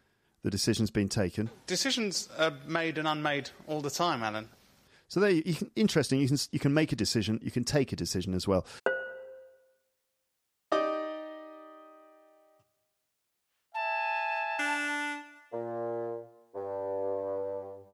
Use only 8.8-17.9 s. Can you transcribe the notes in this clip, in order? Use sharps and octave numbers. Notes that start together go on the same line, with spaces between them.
C5
D#4 G4 D5 D#5 D6
E5 G#5 A5
D4
A#2
G2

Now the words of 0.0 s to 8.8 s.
The decision's been taken. Decisions are made and unmade all the time, Alan. So there, you can, interesting. You can you can make a decision. You can take a decision as well.